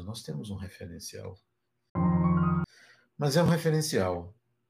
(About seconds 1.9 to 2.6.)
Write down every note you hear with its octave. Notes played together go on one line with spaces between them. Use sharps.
F2 D#3 C6
A#5
C6
C#6
F6
D#6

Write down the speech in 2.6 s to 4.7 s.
Mas é um referencial,